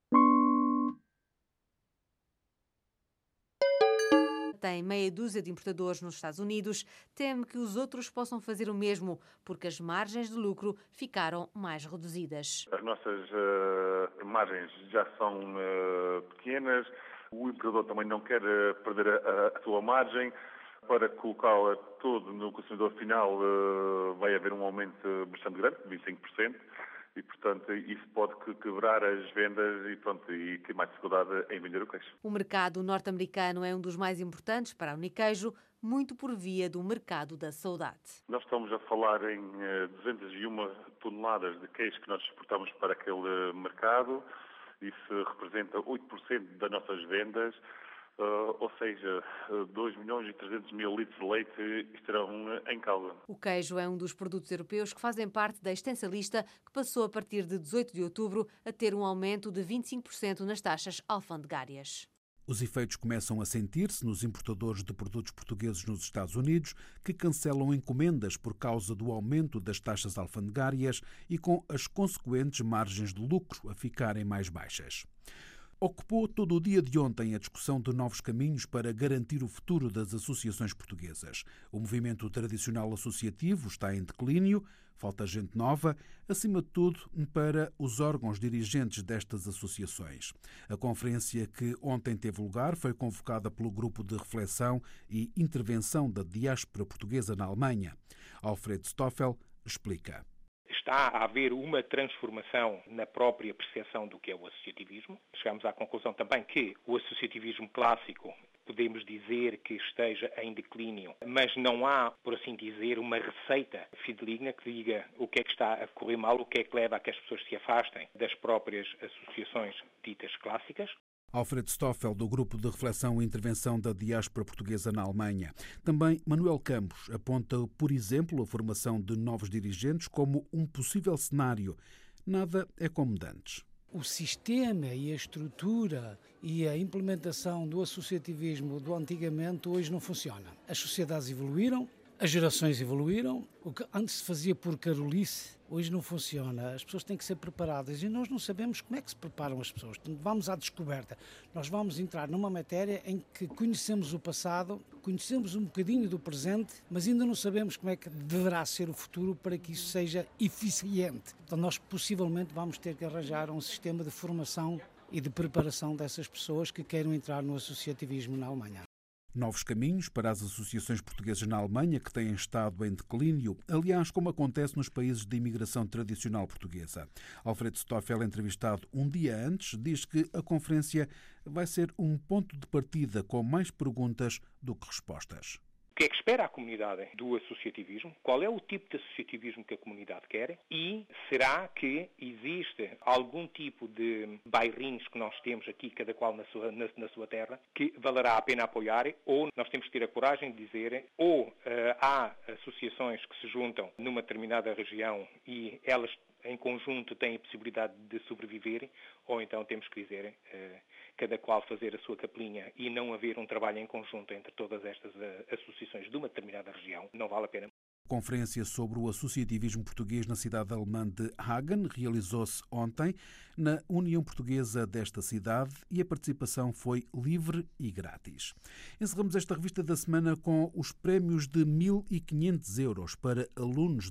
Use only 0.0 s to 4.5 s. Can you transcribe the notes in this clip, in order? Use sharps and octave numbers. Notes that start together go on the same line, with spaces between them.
B3 D4 C6 C#6
C#5
A4
G#6
D#4